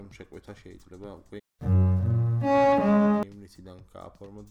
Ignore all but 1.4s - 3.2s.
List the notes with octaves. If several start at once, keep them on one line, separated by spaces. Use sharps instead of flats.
F#2
A#2
C#4
G#3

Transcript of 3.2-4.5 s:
ივნისიდან გააფორმოთ